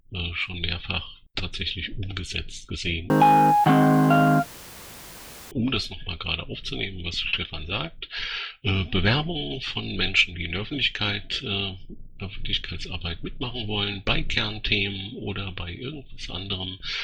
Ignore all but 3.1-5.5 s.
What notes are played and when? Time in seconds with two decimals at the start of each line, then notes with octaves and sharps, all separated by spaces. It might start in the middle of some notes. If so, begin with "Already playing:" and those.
Already playing: D#3 G#3 C4
3.22 G#5
3.66 D#3 G#3 C4 F#5
4.10 F5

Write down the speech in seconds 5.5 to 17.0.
Um das nochmal gerade aufzunehmen, was Stefan sagt. Äh, Bewerbungen von Menschen, die in der Öffentlichkeit, äh, Öffentlichkeitsarbeit mitmachen wollen, bei Kernthemen oder bei irgendwas anderem,